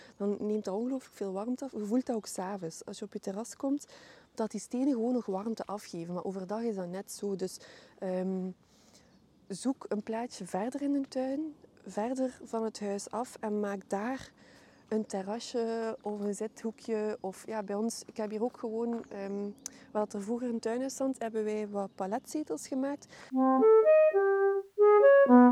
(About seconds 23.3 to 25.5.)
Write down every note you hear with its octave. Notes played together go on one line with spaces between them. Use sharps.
C4
A4
D#5
G4
G#4
C#5
B3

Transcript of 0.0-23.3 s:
dan neemt dat ongelooflijk veel warmte af. Je voelt dat ook s'avonds. Als je op je terras komt, dat die stenen gewoon nog warmte afgeven. Maar overdag is dat net zo. Dus ehm, zoek een plaatsje verder in de tuin, verder van het huis af en maak daar een terrasje of een zithoekje. Of ja, bij ons, ik heb hier ook gewoon, um, wat er vroeger een tuin stond, hebben wij wat paletzetels gemaakt.